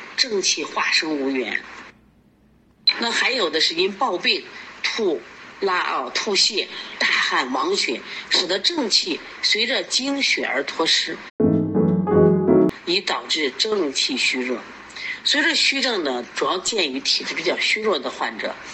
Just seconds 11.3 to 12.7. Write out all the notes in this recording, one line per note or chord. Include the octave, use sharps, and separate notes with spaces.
G#2 E3 A3
F#2 E3 A3
G#4
F#2 E3 G#3 F#4
D#3 F#3 A3 E4